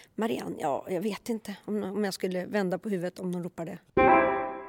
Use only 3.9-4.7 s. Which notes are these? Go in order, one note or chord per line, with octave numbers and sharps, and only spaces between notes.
C4 G4
E4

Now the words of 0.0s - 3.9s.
Marianne, ja jag vet inte om, om jag skulle vända på huvudet om de ropade.